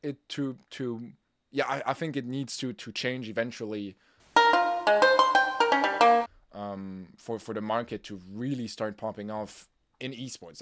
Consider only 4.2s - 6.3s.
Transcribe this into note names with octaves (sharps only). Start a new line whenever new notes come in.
A#4
F4
G#3
C5
C6
G5
A#4
C#4
G3
A#3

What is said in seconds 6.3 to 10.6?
um for for the market to really start popping off in esports.